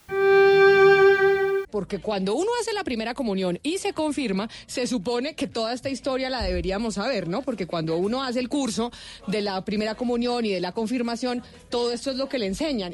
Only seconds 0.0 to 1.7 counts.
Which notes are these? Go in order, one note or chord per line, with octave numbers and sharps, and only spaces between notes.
G4